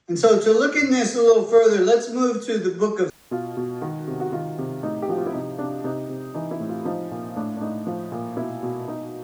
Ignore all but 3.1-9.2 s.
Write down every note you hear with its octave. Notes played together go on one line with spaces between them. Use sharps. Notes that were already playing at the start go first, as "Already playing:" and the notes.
B2 F4
B2
D#3 F#4
C3
F#4
D#3 F4
C3
A2 D#4
G4
F3 F#4
F4
E4
C3 D#4
C3 D4
C3 D#4
C3
E3 D#4
E4
A2
F4
F3 D#4
A#2
A2 D4
D4
A2 D#4
F3
A#2
B2 E4
B2
B2 D#4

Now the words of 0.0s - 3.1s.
And so, to look in this a little further, let's move to the book of